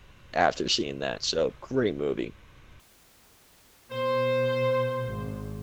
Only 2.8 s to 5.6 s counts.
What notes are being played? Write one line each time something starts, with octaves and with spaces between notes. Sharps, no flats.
B2 C5
G#1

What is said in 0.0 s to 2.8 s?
After seeing that, so great movie.